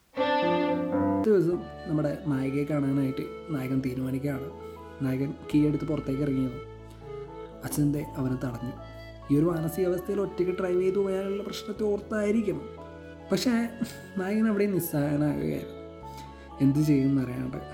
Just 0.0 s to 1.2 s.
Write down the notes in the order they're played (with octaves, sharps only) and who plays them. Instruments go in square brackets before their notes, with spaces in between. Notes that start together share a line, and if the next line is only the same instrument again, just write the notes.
[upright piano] C4 [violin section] D4
[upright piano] F3
C4
G2